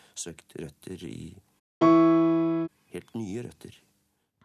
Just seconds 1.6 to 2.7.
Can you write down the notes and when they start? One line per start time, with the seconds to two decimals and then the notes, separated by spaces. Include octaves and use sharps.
1.81 E3 E4 C#6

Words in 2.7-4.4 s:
helt nye røtter.